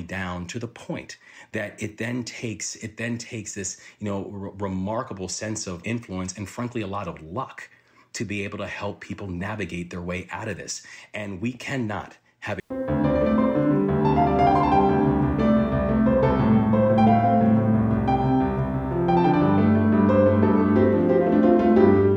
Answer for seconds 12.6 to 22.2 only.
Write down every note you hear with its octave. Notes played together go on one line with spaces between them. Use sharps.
C4
D2
C4 D5
D5
A3
D5
C4 C6
D3
G3
D2
C3 A5
F5
G3
D5
D2 F5
G5
C3 C6
A5
G3 G5
D2
C2
C2
A3 D5
C2
C2
A3
C2 C5
C2 A4
A2
A2
A3 C5
A2
G5
A3 F5
C4
A2
A2
C2
C2
C3 G5
C3
C2
C2
C3
F3
F3 G5
A5
D3 G5
D5
G2
A3
A3
G2
G2 C5
A3
G2 A4
A3
C4 G4
F3 D4
C4 G4
F4
A3
D4
C4 F4
A3 F4
G2 G4
G3